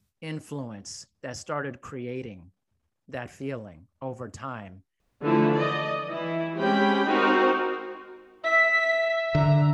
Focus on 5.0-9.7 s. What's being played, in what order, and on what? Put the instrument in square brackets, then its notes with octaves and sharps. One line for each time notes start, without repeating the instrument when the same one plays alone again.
[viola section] D3 E3 F3 A3 E4
D5 D#5
E3 E4
G#3 C4 C#4 G4 G5 B5
C4 D#4 F#4 A#4
[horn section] E5 [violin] B6
[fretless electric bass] D3 [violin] A#5